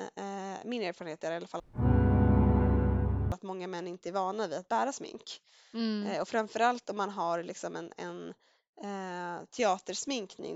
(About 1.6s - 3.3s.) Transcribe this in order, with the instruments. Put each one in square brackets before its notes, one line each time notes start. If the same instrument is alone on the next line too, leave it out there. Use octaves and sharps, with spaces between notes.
[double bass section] C#2 G2 B2